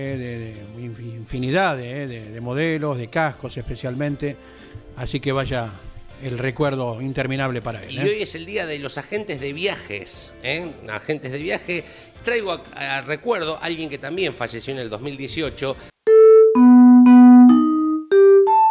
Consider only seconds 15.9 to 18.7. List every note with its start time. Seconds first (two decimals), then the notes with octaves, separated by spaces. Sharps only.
16.07 A4
16.55 B3
17.06 B3
17.49 D#4
18.12 G4
18.47 A5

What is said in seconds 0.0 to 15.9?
de, de infinidad de- de modelos, de cascos especialmente. Así que vaya el recuerdo interminable para él. Y ¿eh? hoy es el día de los agentes de viajes, ¿eh? agentes de viaje. Traigo a, a recuerdo a alguien que también falleció en el 2018.